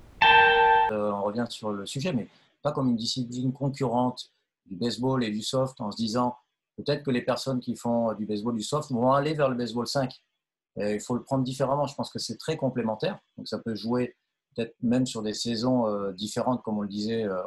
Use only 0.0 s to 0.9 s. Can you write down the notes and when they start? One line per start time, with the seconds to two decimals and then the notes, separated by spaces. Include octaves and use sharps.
0.22 A#4 G5 A5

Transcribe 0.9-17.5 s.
on revient sur le sujet, mais pas comme une discipline concurrente du baseball et du soft en se disant peut-être que les personnes qui font du baseball, du soft vont aller vers le baseball 5. il faut le prendre différemment. Je pense que c'est très complémentaire. Donc ça peut jouer peut-être même sur des saisons euh, différentes, comme on le disait euh,